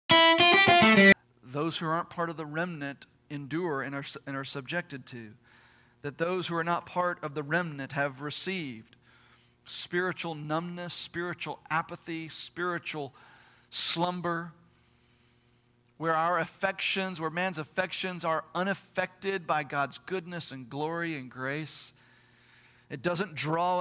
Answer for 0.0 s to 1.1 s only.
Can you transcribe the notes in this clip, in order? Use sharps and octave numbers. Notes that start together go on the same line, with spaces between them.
E4
F4
G4
F4
A3
G3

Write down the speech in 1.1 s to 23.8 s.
those who aren't part of the remnant endure and are, and are subjected to. That those who are not part of the remnant have received spiritual numbness, spiritual apathy, spiritual slumber, where our affections, where man's affections are unaffected by God's goodness and glory and grace. It doesn't draw